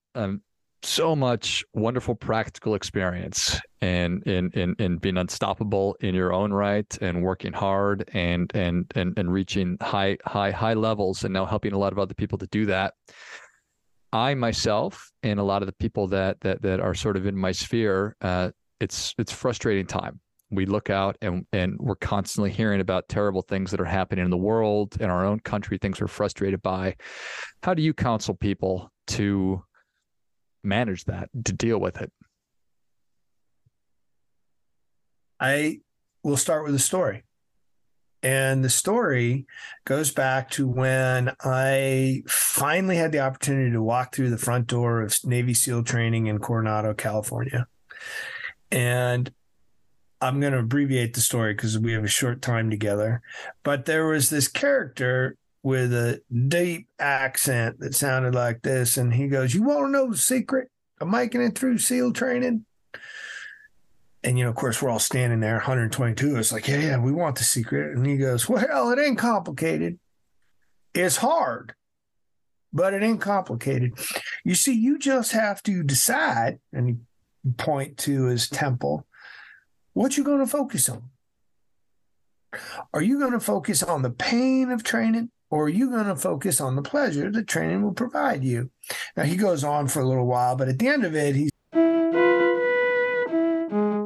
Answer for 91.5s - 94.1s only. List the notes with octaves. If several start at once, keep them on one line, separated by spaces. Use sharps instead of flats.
E4
F4 B4
B4
E4
G#3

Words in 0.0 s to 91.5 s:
um, so much wonderful practical experience and in, in in being unstoppable in your own right and working hard and and and and reaching high high high levels and now helping a lot of other people to do that. I myself and a lot of the people that that that are sort of in my sphere uh, it's it's frustrating time. We look out and and we're constantly hearing about terrible things that are happening in the world in our own country things we're frustrated by. How do you counsel people to manage that to deal with it? I will start with a story. And the story goes back to when I finally had the opportunity to walk through the front door of Navy SEAL training in Coronado, California. And I'm going to abbreviate the story because we have a short time together. But there was this character with a deep accent that sounded like this. And he goes, You want to know the secret of making it through SEAL training? And, you know, of course, we're all standing there, 122. It's like, Yeah, yeah, we want the secret. And he goes, Well, it ain't complicated. It's hard, but it ain't complicated. You see, you just have to decide, and he point to his temple, what you going to focus on. Are you going to focus on the pain of training? Or are you going to focus on the pleasure that training will provide you? Now, he goes on for a little while, but at the end of it, he